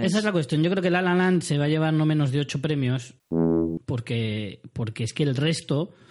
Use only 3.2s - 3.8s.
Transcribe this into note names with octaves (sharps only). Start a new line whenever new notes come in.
E2